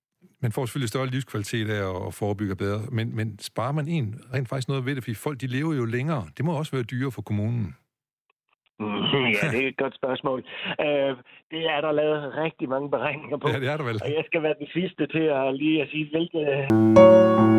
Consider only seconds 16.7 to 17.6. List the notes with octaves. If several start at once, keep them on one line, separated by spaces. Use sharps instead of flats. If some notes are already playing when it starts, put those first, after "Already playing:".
Already playing: A2
F#3 C#5
A2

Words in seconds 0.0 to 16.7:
man får selvfølgelig større livskvalitet af at forebygge bedre, men, men sparer man en rent faktisk noget ved det, fordi folk de lever jo længere. Det må også være dyrere for kommunen. Ja, det er et godt spørgsmål. Uh, det er der lavet rigtig mange beregninger på. Ja, det er der vel. Og jeg skal være den sidste til at lige at sige, hvilken,